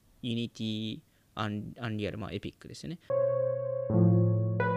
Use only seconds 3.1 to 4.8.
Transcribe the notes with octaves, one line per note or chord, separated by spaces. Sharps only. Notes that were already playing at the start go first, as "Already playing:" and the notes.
Already playing: B2 C5 C#5
A2 F3
B4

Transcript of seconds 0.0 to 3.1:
Unity アンアンリアル、まあ、エピックですよね。